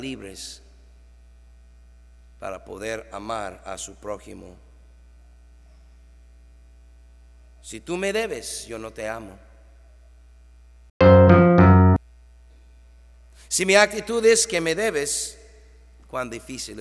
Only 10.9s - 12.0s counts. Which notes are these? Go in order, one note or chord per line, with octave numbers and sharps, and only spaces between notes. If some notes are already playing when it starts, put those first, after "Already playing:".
F#2 C5
F3
F#2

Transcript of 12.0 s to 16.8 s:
Si mi actitud es que me debes, cuán difícil